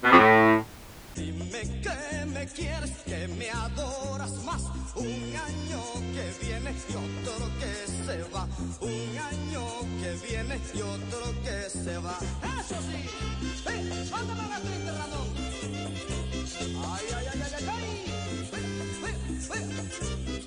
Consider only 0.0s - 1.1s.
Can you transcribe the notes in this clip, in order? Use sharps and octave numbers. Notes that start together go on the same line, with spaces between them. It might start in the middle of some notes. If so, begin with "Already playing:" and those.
B2
F2
A2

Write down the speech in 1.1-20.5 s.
dime que me quieres, que me adoras más. Un año que viene y otro que se va. Un año que viene y otro que se va. Eso sí, ven, mándame la triste Ramón. Ay, ay, ay, ay, ay, ay.